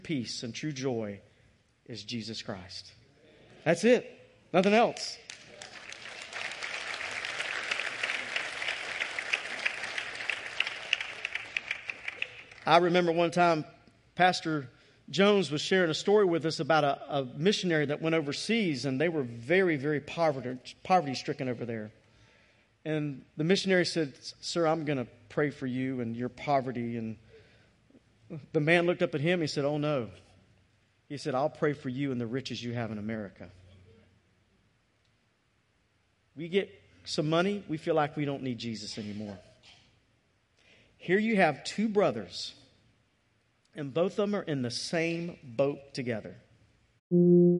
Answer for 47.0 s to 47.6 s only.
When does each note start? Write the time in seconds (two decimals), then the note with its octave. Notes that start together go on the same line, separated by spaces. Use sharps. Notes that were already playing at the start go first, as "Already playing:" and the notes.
47.12 F3